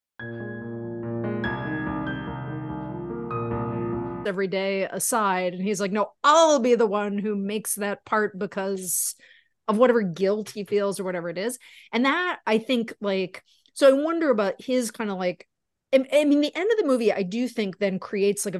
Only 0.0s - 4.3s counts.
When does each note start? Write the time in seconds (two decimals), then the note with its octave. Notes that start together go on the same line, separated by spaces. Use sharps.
0.19 A#2 G#6
0.40 G#3
0.62 A#2
0.82 F3
1.03 A#2
1.24 G#3
1.44 C2 G#6
1.65 D#3
1.86 C2
2.07 C3 G6
2.27 C2
2.47 D#3
2.69 C2
2.89 F3
3.10 A#3
3.31 A#2 D#6
3.51 C2
3.72 F3
3.93 C2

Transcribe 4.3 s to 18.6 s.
every day aside. And he's like no I'll be the one who makes that part because of whatever guilt he feels or whatever it is. And that I think like so I wonder about his kind of like I, I mean the end of the movie I do think then creates like a